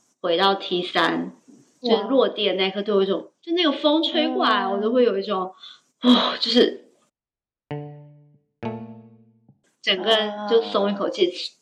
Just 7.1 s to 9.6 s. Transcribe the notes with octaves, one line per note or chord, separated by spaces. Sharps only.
D3
A#2 A3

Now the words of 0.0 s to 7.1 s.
回到 T 三，就哇。落地的那一刻，都有一种，就那个风吹过来，嗯。我都会有一种，哦，就是